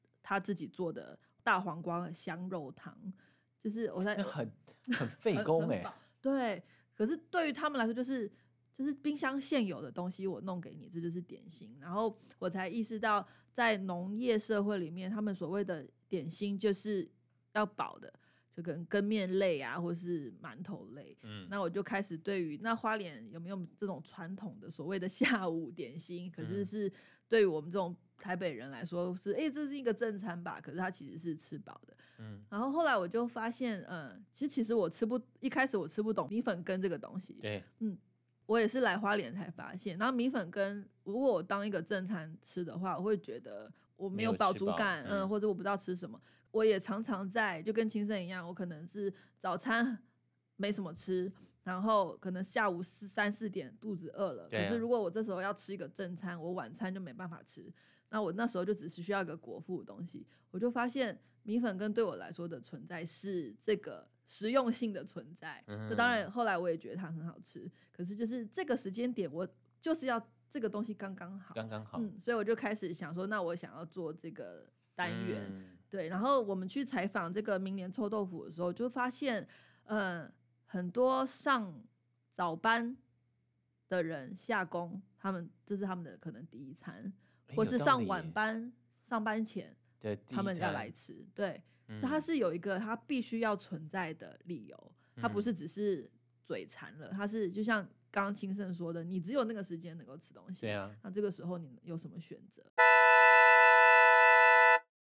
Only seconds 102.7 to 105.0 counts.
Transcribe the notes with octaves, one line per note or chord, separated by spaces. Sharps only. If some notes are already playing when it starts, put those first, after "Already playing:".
B4 E5 A5